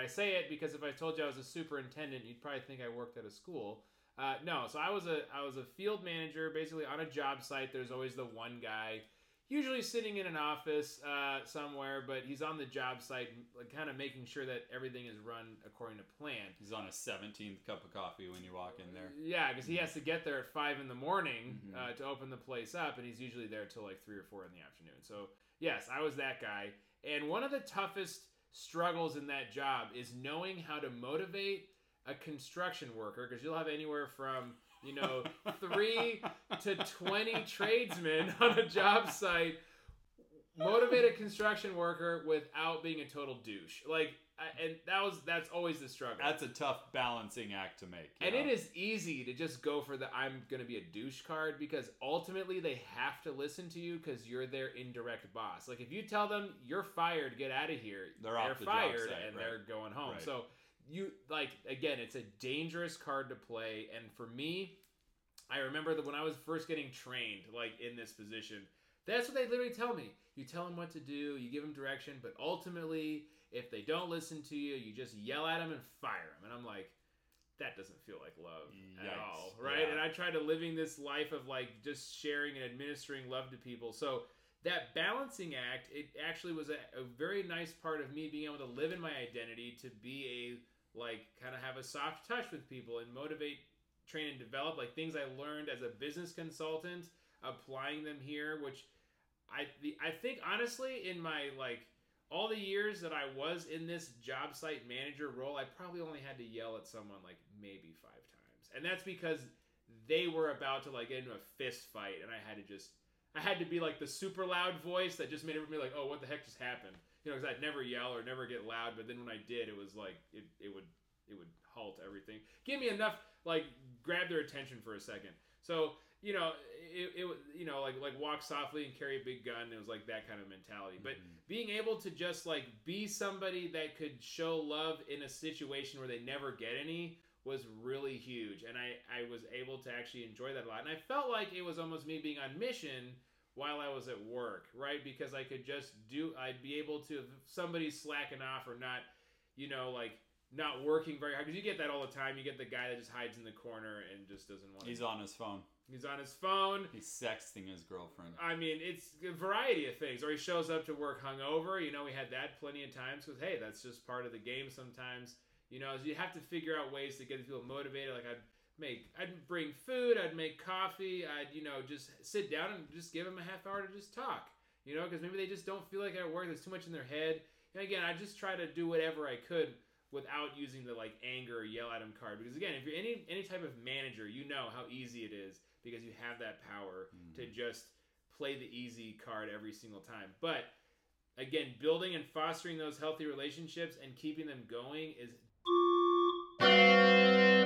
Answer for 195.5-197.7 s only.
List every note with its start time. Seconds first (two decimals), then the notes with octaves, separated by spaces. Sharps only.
195.66 F4 C#6 D6
196.61 G3 C4 F#4 B4 D5 F5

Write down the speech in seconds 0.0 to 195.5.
I say it because if I told you I was a superintendent, you'd probably think I worked at a school. Uh, no, so I was a I was a field manager, basically on a job site. There's always the one guy. usually sitting in an office uh, somewhere, but he's on the job site, like, kind of making sure that everything is run according to plan. He's on a 17th cup of coffee when you walk in there. Yeah, because he has to get there at five in the morning Mhm. uh, to open the place up, and he's usually there till like three or four in the afternoon. So yes, I was that guy. And one of the toughest struggles in that job is knowing how to motivate a construction worker, because you'll have anywhere from you know three to twenty tradesmen on a job site. Motivate a construction worker without being a total douche. Like, I, and that was that's always the struggle. That's a tough balancing act to make. And yeah. it is easy to just go for the I'm going to be a douche card because ultimately they have to listen to you because you're their indirect boss. Like if you tell them you're fired, get out of here, They're off the job fired site, and right. they're going home. Right. So you like again, it's a dangerous card to play. And for me, I remember that when I was first getting trained, like in this position, that's what they literally tell me. You tell them what to do, you give them direction, but ultimately, if they don't listen to you, you just yell at them and fire them. And I'm like, that doesn't feel like love at all, right? Yeah. And I tried to living this life of like just sharing and administering love to people. So that balancing act, it actually was a, a very nice part of me being able to live in my identity to be a like kind of have a soft touch with people and motivate, train and develop like things I learned as a business consultant, applying them here, which I the I think honestly in my like all the years that I was in this job site manager role, I probably only had to yell at someone like maybe five times, and that's because they were about to like get into a fist fight, and I had to just I had to be like the super loud voice that just made everybody like, oh, what the heck just happened? You know, because I'd never yell or never get loud, but then when I did, it was like it, it would it would halt everything. Give me enough like grab their attention for a second. So you know, it, it was you know like like walk softly and carry a big gun. It was like that kind of mentality. But mm-hmm. being able to just like be somebody that could show love in a situation where they never get any was really huge, and I I was able to actually enjoy that a lot. And I felt like it was almost me being on mission while I was at work, right? Because I could just do. I'd be able to if somebody's slacking off or not, you know, like not working very hard because you get that all the time. You get the guy that just hides in the corner and just doesn't want. To He's to. on his phone. He's on his phone. He's sexting his girlfriend. I mean, it's a variety of things. Or he shows up to work hungover. You know, we had that plenty of times because hey, that's just part of the game. Sometimes, you know, you have to figure out ways to get people motivated. Like I'd make, I'd bring food, I'd make coffee, I'd you know just sit down and just give them a half hour to just talk. You know, because maybe they just don't feel like at work. There's too much in their head. And again, I just try to do whatever I could without using the like anger or yell at them card. Because again, if you're any any type of manager, you know how easy it is because you have that power to mm-hmm. just play the easy card every single time. But again, building and fostering those healthy relationships and keeping them going is